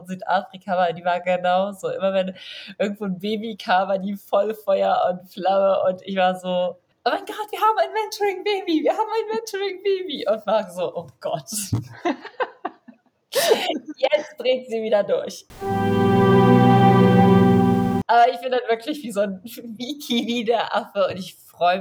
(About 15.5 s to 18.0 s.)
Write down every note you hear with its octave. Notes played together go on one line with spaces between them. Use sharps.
G#2 B2 F#3 B3 G4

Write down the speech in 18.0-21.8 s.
Aber ich bin dann wirklich wie so ein Wiki wie der Affe und ich freue